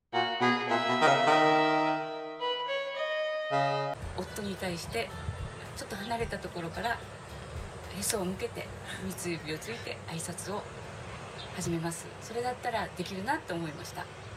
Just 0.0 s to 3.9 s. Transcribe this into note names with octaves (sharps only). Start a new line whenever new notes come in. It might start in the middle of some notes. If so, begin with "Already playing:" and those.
A#2 F#4
B2 G#4
A#2 E5
B2
D#3
C#3
D#3
B4
C#5
D#5
C#3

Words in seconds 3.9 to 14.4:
夫に対してちょっと離れたところからへそを向けて三つ指をついて挨拶を始めます。それだったらできるなと思いました。